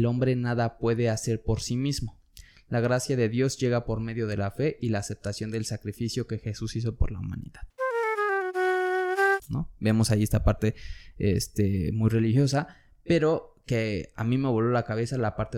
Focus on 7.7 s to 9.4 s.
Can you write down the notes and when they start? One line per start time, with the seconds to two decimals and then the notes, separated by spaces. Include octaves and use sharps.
7.79 C5
7.91 A#4
8.03 A4
8.16 G#4
8.29 G4
8.41 F#4
8.54 F#4
9.16 G4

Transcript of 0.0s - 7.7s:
hombre nada puede hacer por sí mismo. La gracia de Dios llega por medio de la fe y la aceptación del sacrificio que Jesús hizo por la humanidad,